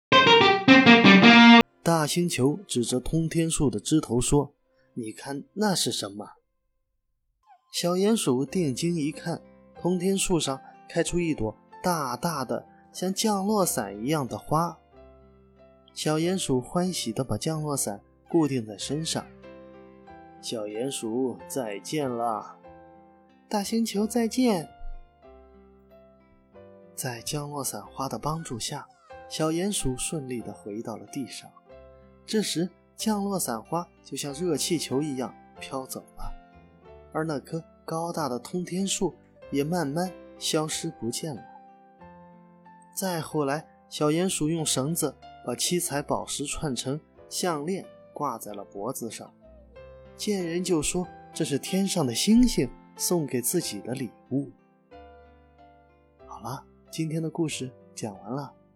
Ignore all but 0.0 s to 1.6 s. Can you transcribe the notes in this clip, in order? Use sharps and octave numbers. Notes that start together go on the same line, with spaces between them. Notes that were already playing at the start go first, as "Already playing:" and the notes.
C5
A#4
G4
C4
A#3
G3
A#3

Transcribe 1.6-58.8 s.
大星球指着通天树的枝头说：“你看那是什么？”小鼹鼠定睛一看，通天树上开出一朵大大的、像降落伞一样的花。小鼹鼠欢喜地把降落伞固定在身上。小鼹鼠再见了，大星球再见。在降落伞花的帮助下，小鼹鼠顺利地回到了地上。这时，降落伞花就像热气球一样飘走了。而那棵高大的通天树也慢慢消失不见了。再后来，小鼹鼠用绳子把七彩宝石串成项链，挂在了脖子上。见人就说这是天上的星星送给自己的礼物。好了，今天的故事讲完了，